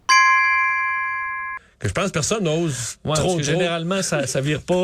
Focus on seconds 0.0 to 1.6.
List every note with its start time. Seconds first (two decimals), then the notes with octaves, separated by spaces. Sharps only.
0.09 C6 G#6 C7 D7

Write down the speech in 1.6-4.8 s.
que je pense que personne n'ose Ouais, trop, généralement, ça, ça vire pas.